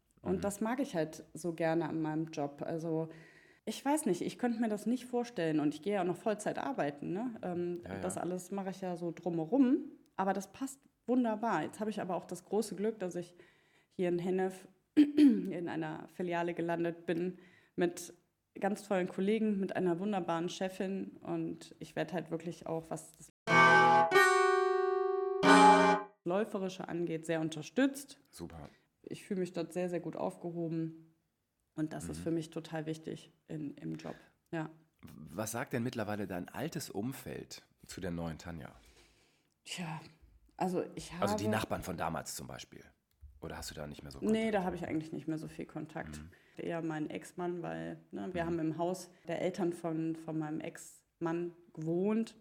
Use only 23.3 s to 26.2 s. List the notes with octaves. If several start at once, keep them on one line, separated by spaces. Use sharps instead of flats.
B2 E3 A3
F#4 G4
F2 G#3 G4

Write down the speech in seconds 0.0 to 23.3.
Und mhm. das mag ich halt so gerne an meinem Job. Also ich weiß nicht, ich könnte mir das nicht vorstellen und ich gehe ja auch noch Vollzeit arbeiten. Ne? Ähm, ja, ja. Das alles mache ich ja so drumherum, aber das passt wunderbar. Jetzt habe ich aber auch das große Glück, dass ich hier in Hennef in einer Filiale gelandet bin mit ganz tollen Kollegen, mit einer wunderbaren Chefin und ich werde halt wirklich auch, was das